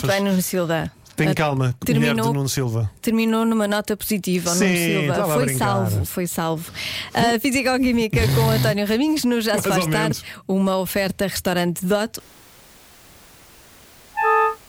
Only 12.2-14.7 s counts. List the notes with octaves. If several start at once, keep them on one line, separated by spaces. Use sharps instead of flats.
A4 G#5 A5 D#6